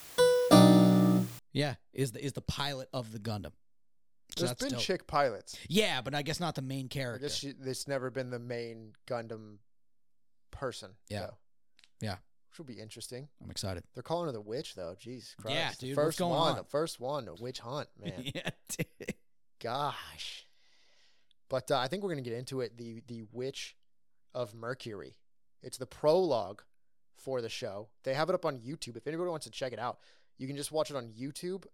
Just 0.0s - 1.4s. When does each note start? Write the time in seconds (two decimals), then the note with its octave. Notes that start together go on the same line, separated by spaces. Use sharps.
0.18 B4
0.51 B1 D4 D#4 G5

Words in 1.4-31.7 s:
Yeah, is the is the pilot of the Gundam. So There's been dope. chick pilots. Yeah, but I guess not the main character. I guess she, it's never been the main Gundam person. Yeah. though. Yeah. Which will be interesting. I'm excited. They're calling her the witch though. Jeez Christ. Yeah, The dude, what's First one. on? The first one. A witch hunt, man. yeah, dude. Gosh. But uh, I think we're gonna get into it. The the Witch of Mercury. It's the prologue for the show. They have it up on YouTube. If anybody wants to check it out, you can just watch it on YouTube.